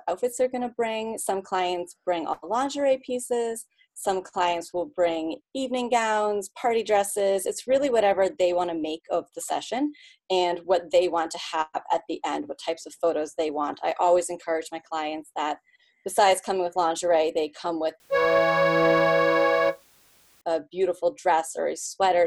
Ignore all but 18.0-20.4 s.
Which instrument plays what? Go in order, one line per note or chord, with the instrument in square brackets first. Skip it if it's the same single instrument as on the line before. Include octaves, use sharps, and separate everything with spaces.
[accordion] E3 C#5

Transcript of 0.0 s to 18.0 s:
outfits they're going to bring. Some clients bring all lingerie pieces. Some clients will bring evening gowns, party dresses. It's really whatever they want to make of the session and what they want to have at the end, what types of photos they want. I always encourage my clients that besides coming with lingerie, they come with